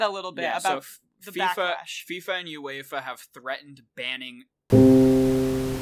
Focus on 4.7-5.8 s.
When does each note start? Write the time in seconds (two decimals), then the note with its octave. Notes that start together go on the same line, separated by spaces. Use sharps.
4.72 C3